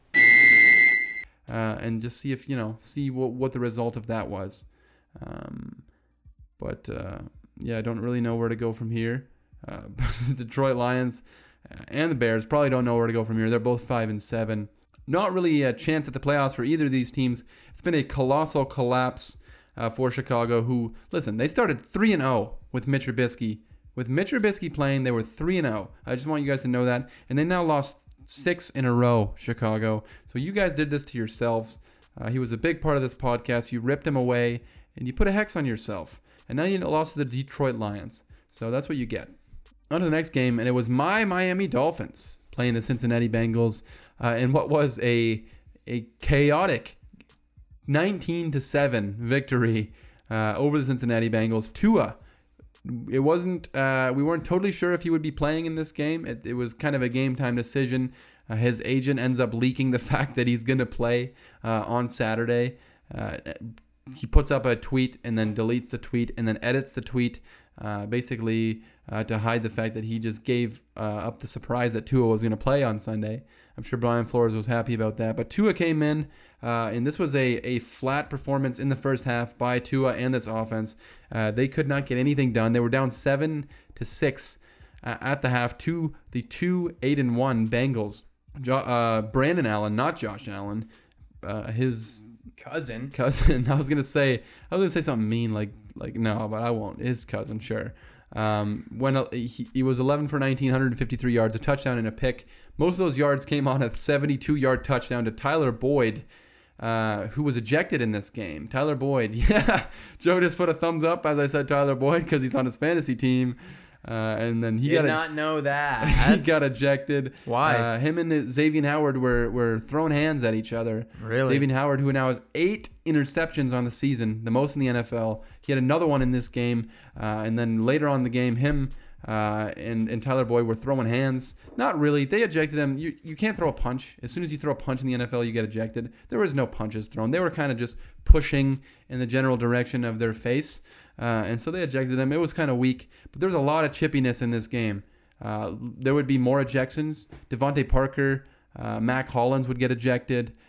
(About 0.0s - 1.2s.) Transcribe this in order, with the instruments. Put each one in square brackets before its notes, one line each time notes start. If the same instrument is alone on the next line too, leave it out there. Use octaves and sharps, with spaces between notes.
[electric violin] B6 C7